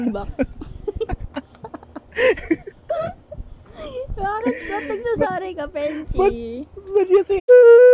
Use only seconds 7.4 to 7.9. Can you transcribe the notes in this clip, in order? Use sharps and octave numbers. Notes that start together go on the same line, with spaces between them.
B4
A#4
B4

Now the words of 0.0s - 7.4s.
back. Bakit ba't nagsasorry ka, Penchi? Ba't kasi